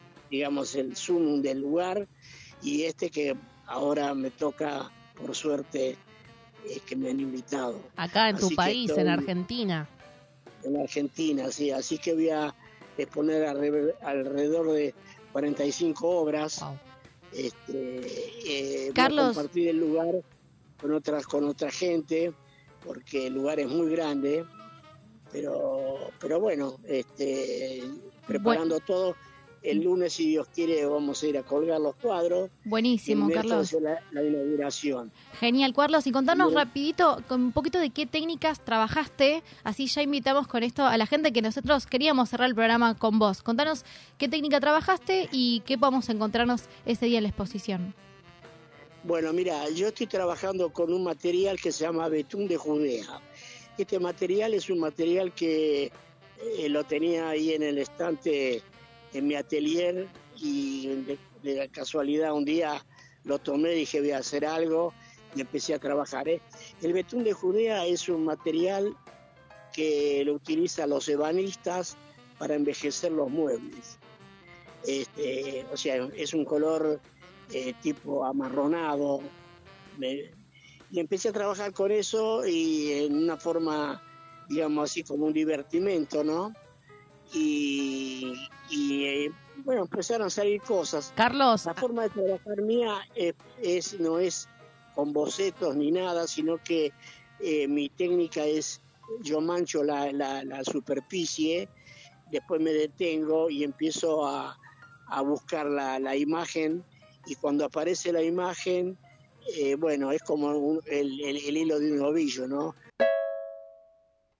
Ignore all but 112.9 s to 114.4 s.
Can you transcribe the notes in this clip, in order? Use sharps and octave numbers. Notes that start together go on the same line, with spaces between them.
C#5 E5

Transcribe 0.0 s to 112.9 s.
digamos, el sumum del lugar y este que ahora me toca, por suerte, eh, que me han invitado Acá en tu Así país, estoy- en Argentina. en Argentina, sí, así que voy a exponer alre- alrededor de 45 obras. Wow. Este, eh, voy a Carlos. compartir el lugar con otras con otra gente porque el lugar es muy grande pero pero bueno este preparando todo el lunes si Dios quiere vamos a ir a colgar los cuadros Buenísimo, y Carlos. la, la inauguración Genial, Carlos. Y contanos Bien. rapidito, con un poquito de qué técnicas trabajaste. Así ya invitamos con esto a la gente que nosotros queríamos cerrar el programa con vos. Contanos qué técnica trabajaste y qué podemos encontrarnos ese día en la exposición. Bueno, mira, yo estoy trabajando con un material que se llama betún de Judea. Este material es un material que eh, lo tenía ahí en el estante en mi atelier y de, casualidad un día lo tomé, dije voy a hacer algo y empecé a trabajar. ¿eh? El betún de Judea es un material que lo utilizan los ebanistas para envejecer los muebles. Este, o sea, es un color eh, tipo amarronado. Y empecé a trabajar con eso y en una forma, digamos así, como un divertimento, ¿no? Y, y, eh, bueno, empezaron a salir cosas. Carlos, La forma de trabajar mía eh, es, no es con bocetos ni nada, sino que eh, mi técnica es, yo mancho la, la- la superficie, después me detengo y empiezo a, a buscar la, la imagen y cuando aparece la imagen, eh, bueno, es como un- el, el- el hilo de un ovillo, ¿no?